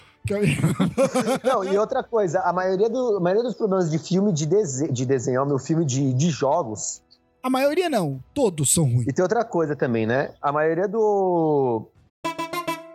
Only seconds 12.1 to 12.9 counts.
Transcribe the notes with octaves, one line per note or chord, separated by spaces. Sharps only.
E4
E4
F4
E4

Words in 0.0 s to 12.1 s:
Que é o- Não, e outra coisa, a maioria, do, a maioria dos problemas de filme de, dese, de desenho, meu filme de, de jogos, A maioria não, todos são ruins. e tem outra coisa também, né? A maioria do,